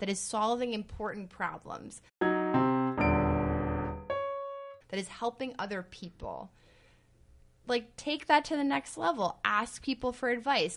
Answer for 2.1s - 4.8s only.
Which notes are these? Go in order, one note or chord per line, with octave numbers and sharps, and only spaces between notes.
F#3 D#4 G#6
C3 C4
D#1 E2 D3 D7
C#5